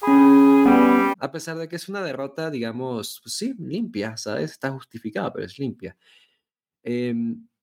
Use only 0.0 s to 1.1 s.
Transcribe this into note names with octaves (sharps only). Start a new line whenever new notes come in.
C#4 G#4 B5
G3 B3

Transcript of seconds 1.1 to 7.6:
A pesar de que es una derrota, digamos, pues sí, limpia, ¿sabes? Está justificada, pero es limpia. Eh,